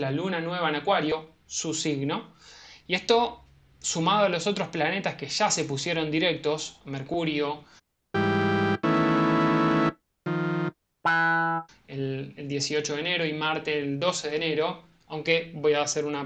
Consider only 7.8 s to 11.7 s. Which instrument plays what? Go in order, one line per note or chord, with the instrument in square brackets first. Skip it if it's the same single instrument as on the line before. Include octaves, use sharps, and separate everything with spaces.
[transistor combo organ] G#2 E3 G3 G4
D#3 E3 A3 B3 C#4 E4
D#3 F3
[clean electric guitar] E3